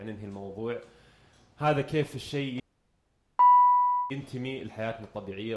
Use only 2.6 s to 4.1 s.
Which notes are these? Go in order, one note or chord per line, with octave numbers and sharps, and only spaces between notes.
B5